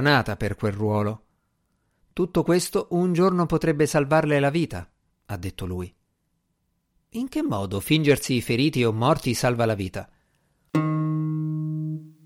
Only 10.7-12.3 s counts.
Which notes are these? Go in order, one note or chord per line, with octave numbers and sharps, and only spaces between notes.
D#3